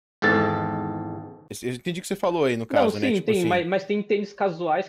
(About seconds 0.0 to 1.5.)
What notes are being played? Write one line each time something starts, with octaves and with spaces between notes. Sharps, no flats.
G#1 E2 G#2 A4 A5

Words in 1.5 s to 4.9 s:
Eu entendi o que você falou aí no caso, não, né? sim, Tipo tem, assim, mas, mas tem tênis casuais